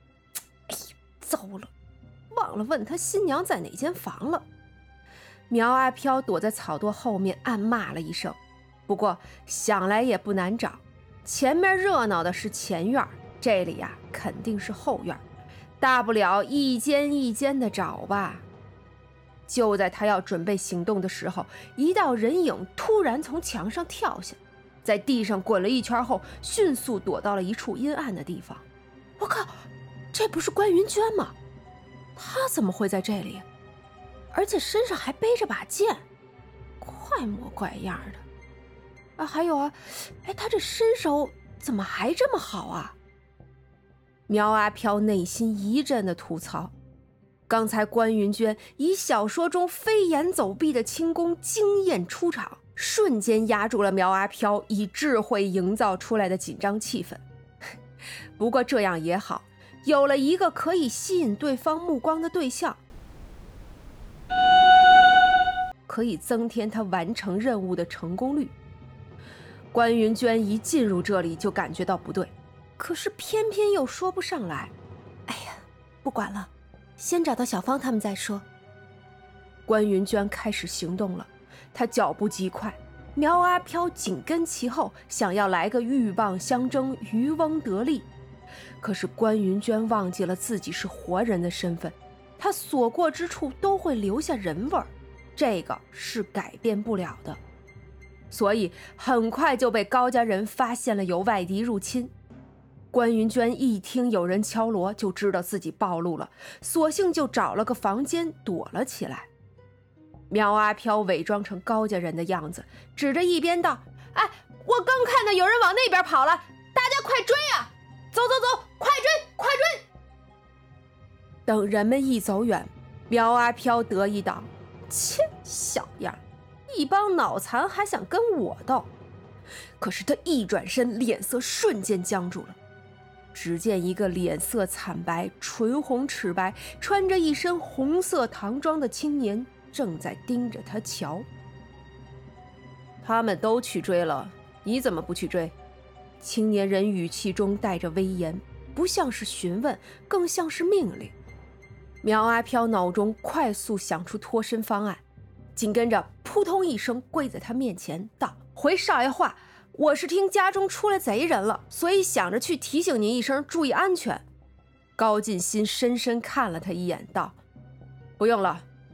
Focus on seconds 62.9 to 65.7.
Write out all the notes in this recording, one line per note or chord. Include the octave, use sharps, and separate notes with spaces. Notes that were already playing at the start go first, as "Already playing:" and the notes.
F#5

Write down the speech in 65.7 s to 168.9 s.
可以增添他完成任务的成功率。关云娟一进入这里就感觉到不对，可是偏偏又说不上来。哎呀，不管了。先找到小芳他们再说。关云娟开始行动了，她脚步极快，苗阿飘紧跟其后，想要来个鹬蚌相争，渔翁得利。可是关云娟忘记了自己是活人的身份，她所过之处都会留下人味儿，这个是改变不了的。所以很快就被高家人发现了有外敌入侵。关云娟一听有人敲锣，就知道自己暴露了，索性就找了个房间躲了起来。苗阿飘伪装成高家人的样子，指着一边道：“哎，我刚看到有人往那边跑了，大家快追啊！走走走，快追，快追！”等人们一走远，苗阿飘得意道：“切，小样，一帮脑残还想跟我斗？”可是他一转身，脸色瞬间僵住了。只见一个脸色惨白、唇红齿白、穿着一身红色唐装的青年正在盯着他瞧。他们都去追了，你怎么不去追？青年人语气中带着威严，不像是询问，更像是命令。苗阿飘脑中快速想出脱身方案，紧跟着扑通一声跪在他面前，道：“回少爷话。”我是听家中出来贼人了，所以想着去提醒您一声，注意安全。高进新深深看了他一眼，道：“不用了，